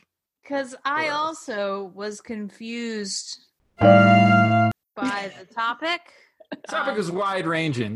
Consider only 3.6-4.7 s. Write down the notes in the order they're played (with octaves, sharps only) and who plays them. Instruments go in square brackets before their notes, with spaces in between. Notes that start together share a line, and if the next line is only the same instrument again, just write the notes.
[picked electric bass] A2 [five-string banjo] D#3 D5 [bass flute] G3 [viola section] F5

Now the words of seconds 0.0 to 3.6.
Because I also was confused